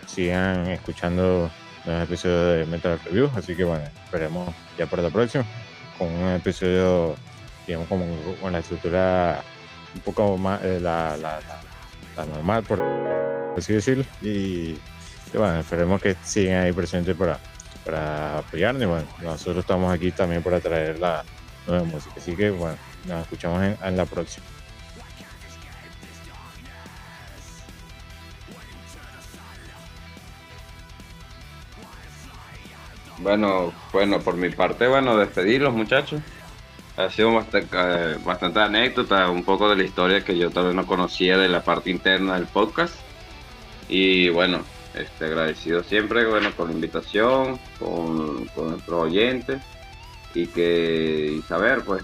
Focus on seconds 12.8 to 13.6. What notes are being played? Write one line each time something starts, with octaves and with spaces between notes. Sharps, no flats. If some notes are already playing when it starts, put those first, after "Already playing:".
Already playing: C#3 F3 A#3 G#4 B4 C#5
D#5
A#4 C#5